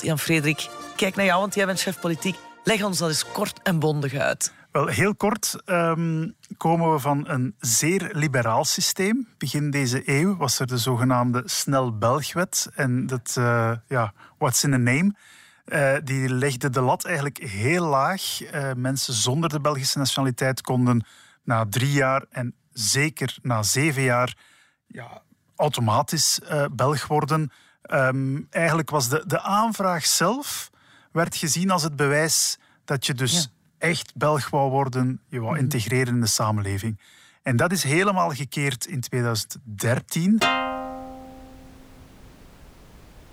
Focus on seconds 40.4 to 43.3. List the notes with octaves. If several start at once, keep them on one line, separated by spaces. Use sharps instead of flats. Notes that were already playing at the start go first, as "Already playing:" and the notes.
C4 C5 D#5 F5 A#5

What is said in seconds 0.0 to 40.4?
Jan-Frederik, kijk naar jou, want jij bent chef politiek. Leg ons dat eens kort en bondig uit. Wel, heel kort ehm, komen we van een zeer liberaal systeem. Begin deze eeuw was er de zogenaamde Snel Belgwet. En dat, eh, ja, what's in a name? Eh, die legde de lat eigenlijk heel laag. Eh, mensen zonder de Belgische nationaliteit konden na drie jaar en zeker na zeven jaar ja, automatisch eh, Belg worden. Ehm, eigenlijk was de, de aanvraag zelf werd gezien als het bewijs dat je dus echt Belg wou worden, je wou integreren in de samenleving. En dat is helemaal gekeerd in 2013.